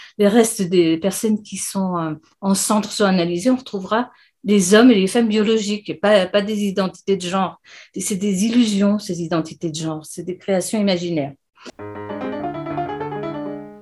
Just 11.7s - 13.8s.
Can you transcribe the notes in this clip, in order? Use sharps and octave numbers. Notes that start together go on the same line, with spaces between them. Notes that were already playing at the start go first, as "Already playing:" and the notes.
G#2
G#2
G#3 D4
C4
G#3
D4
D2 F4
D3 E4
E4
D2
F4
D2 G#4
D2 A4
G#4
G#3
E4
D3 D4
G#3